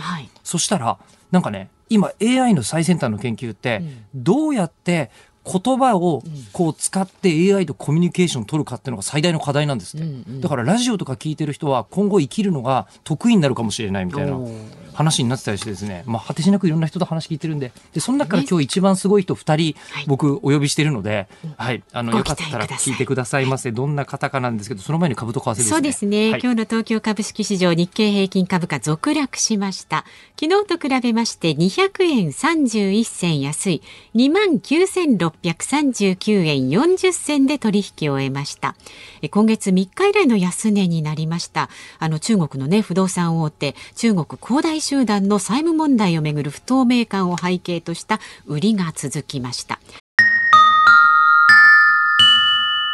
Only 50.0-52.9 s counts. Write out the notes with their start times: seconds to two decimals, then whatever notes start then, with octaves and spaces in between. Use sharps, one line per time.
50.19 A#6
50.53 D#6
50.87 F6
51.49 A6
52.19 F#7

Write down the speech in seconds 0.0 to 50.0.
はい、そしたら なんかね今 AI の最先端の研究って どうやって 言葉をこう使って AI とコミュニケーション取るかっていうのが最大の課題なんですって。だからラジオとか聞いてる人は今後生きるのが得意になるかもしれないみたいな 話になってたりしてですね、まあ、果てしなくいろんな人と話聞いてるんで、で、その中から今日一番すごい人2人、僕お呼びしてるので、はい、あの、よかったら聞いてくださいませ。どんな方かなんですけど、その前に株と為替ですね。そうですね。はい、今日の東京株式市場日経平均株価続落しました。昨日と比べまして200円31銭安い、29,639円40銭で取引を終えました。今月3日以来の安値になりました。あの、中国のね、不動産大手、中国恒大集団の債務問題をめぐる不透明感を背景とした売りが続きました